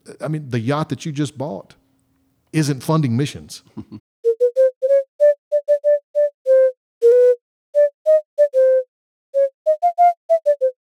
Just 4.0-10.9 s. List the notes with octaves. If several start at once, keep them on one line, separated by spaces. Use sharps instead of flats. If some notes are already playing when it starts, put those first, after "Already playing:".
A#4
B4
C5
C5
C#5
D5
D5
D5
D5
D5
C5
A#4
B4
D5
D#5
D5
C5
C#5
D#5
F5
F5
E5
D5
C5